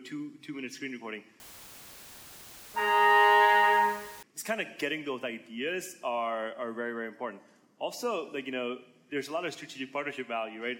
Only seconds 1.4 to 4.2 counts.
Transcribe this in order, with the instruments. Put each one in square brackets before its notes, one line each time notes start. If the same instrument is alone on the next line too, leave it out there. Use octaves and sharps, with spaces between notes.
[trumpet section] G#3 [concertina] A#5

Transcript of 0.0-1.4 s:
two, two minute screen recording?